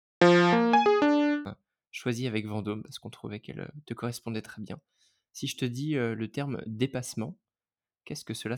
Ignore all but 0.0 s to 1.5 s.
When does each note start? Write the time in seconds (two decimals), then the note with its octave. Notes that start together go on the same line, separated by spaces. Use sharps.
0.21 F3
0.52 A#3
0.73 G#5
0.86 G#4
1.02 D4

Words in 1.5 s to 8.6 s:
a choisie avec Vendôme parce qu'on trouvait qu'elle te correspondait très bien. Si je te dis le terme dépassement, qu'est-ce que cela